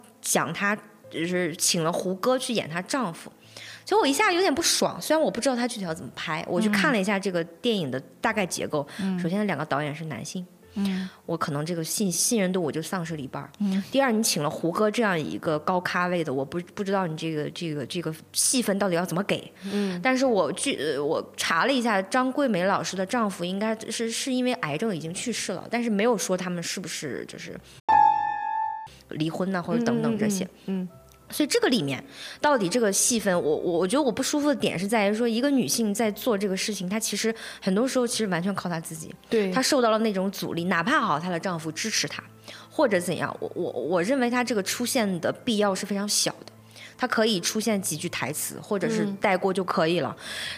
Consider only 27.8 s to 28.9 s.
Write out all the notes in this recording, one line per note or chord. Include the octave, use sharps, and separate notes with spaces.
G#5 A5